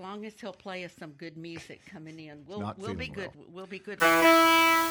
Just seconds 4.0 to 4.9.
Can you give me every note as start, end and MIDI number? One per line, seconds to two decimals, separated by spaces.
4.02 4.19 52
4.22 4.88 64